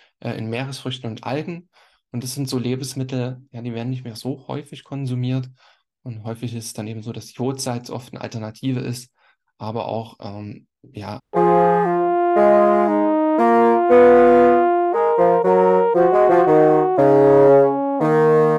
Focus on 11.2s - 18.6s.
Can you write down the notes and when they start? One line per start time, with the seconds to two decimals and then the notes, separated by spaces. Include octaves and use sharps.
11.35 F3 G#4
11.85 F4
12.37 G#3
12.88 D#4
13.39 A#3 F4
13.90 B3
14.93 G#3 A#4
15.18 F3
15.44 F#3 A#4
15.95 F3 F#4
16.13 G#3
16.29 F3
16.47 D#3
16.98 C#3 D#4
17.48 C#4
18.00 D#3 A#3